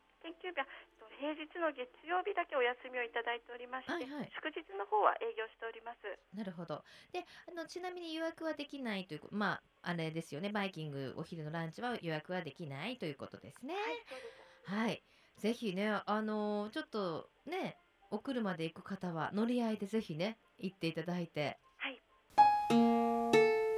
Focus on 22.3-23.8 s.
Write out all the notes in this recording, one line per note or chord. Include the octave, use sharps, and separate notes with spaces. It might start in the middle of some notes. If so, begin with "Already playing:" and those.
G#5
A#3
A4